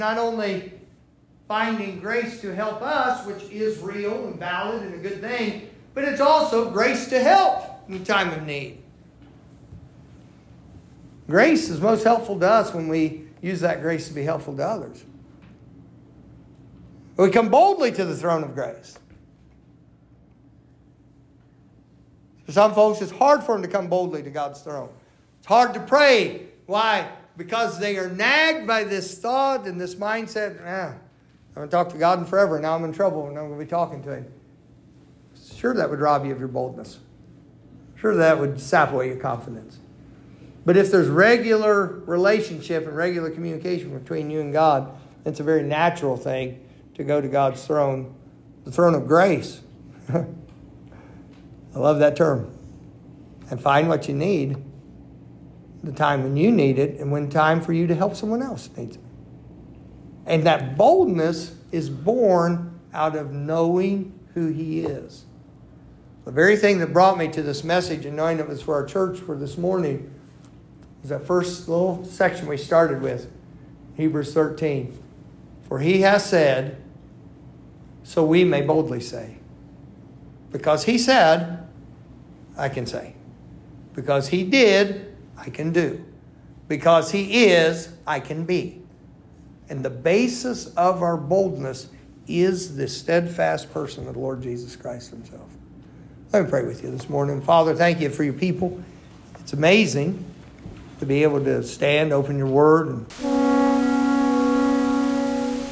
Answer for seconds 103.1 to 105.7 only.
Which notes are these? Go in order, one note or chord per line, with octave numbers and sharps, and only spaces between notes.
B3 C#4